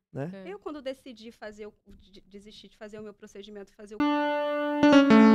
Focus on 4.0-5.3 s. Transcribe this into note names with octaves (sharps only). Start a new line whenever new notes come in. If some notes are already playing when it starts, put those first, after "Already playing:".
Already playing: D4
D4
C#4
A3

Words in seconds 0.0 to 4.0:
né? é. Eu, quando decidi fazer, o, de- desistir de fazer o meu procedimento e fazer o